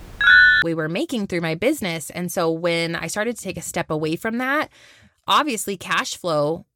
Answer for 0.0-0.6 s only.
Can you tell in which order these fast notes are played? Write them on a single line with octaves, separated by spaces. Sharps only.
G#6 F6 F#6 A6